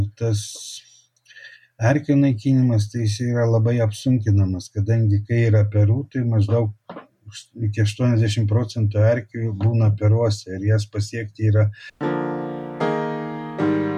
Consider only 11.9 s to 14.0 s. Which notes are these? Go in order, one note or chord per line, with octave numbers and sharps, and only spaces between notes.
D3 F3 A#3
D#3 A#3 D#4 G#4
G#2 D#3 G3